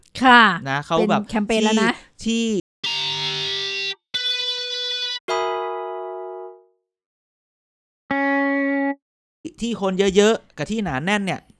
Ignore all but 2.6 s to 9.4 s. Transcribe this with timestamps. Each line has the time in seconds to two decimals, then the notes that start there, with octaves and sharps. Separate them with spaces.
2.85 G4 A#5
4.15 B4
5.28 F#4 A#4 E5 G#5 B5 D#6
8.11 C#4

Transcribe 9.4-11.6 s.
ที่ที่คนเยอะๆ กับที่หนาแน่นเนี่ย